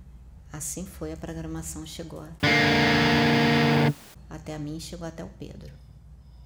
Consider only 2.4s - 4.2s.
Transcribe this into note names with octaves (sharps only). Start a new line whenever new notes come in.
D3 A#3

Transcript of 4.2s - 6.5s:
até a mim, chegou até o Pedro